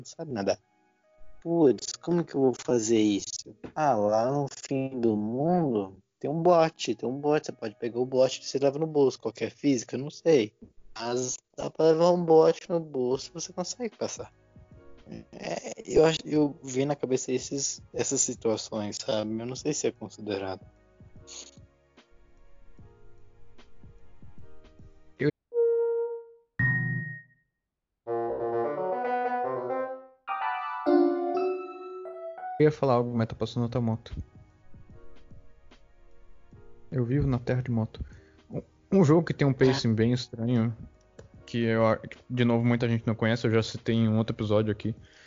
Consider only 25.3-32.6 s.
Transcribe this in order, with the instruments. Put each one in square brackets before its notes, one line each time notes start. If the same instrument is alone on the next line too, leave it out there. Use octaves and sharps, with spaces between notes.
[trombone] A#4
[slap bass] B2 D#3 F3 [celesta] A#6
[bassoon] A#2
C2
A#2
A#2
D3
F#3
B3
B3
B3
C3
B2
C4
[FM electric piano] G5 A#5 D6 D#6 F6
F#5 A5 B5 D6 E6 F#6
C#4 D4 F4 D5 F5 F#5
F#4 E6
E5
F#5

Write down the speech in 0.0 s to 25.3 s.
sabe nadar. Putz, como que eu vou fazer isso? Ah, lá no fim do mundo tem um bote, tem um bote, você pode pegar o bote e você leva no bolso. Qualquer física, não sei. Mas dá pra levar um bote no bolso você consegue passar. É, eu, acho- eu vi na cabeça esses, essas situações, sabe? Eu não sei se é considerado. Eu